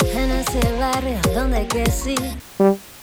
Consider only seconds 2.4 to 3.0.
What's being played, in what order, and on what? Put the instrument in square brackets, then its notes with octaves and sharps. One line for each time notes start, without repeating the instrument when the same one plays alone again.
[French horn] G3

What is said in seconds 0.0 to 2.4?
En ese barrio donde crecí,